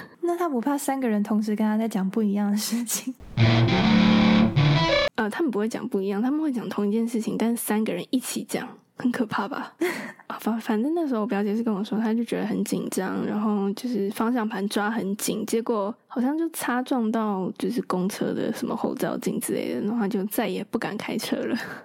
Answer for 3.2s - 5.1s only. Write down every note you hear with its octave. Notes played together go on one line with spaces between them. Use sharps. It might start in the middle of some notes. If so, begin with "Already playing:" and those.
A#2 E4
F#3 C4
A2 F#3
D3 E3
E4
C#5 D5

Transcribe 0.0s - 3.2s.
那他不怕三个人同时跟他在讲不一样的事情？